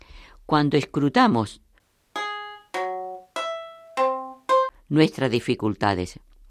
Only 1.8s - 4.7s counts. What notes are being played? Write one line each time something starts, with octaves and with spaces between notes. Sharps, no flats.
G#4
F#3
E5
C4
C5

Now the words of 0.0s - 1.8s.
cuando escrutamos